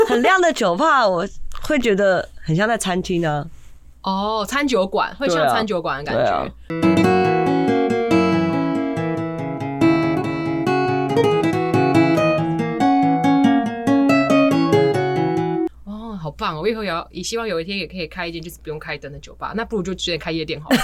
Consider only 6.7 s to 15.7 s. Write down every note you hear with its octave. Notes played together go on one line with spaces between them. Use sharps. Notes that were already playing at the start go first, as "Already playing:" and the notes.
Already playing: E3
F#2 E4
E4
A#3 F#4
E3
C#4
A#3
A#3
F#2 E4
E3
C#4
A#3
E3
E3
C#3
C#3
D#2 E4
C#3
F#4
D#2 E4
C#3
C#3 F#4
C#3
D#2 G#4
A#4
G#4
E3
E4
E3 F#4
C#3 F#4
E3 E4
D#2 D#5
E3
A#3
C#4 F#5
E3
C#4
A#3
A#3
C#4
C#3 E5
C#4 D#5
E3 C#5
C#3 G#4
C#3 F#4
E3
E3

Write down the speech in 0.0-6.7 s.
很亮的酒吧，我会觉得很像在餐厅呢。哦，餐酒馆会像餐酒馆的感觉。